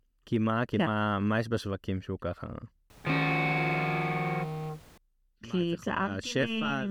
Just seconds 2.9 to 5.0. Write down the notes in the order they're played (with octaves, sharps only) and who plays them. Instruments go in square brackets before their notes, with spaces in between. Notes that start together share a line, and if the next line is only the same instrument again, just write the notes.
[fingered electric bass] D#3 C#4 [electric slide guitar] F3 F#4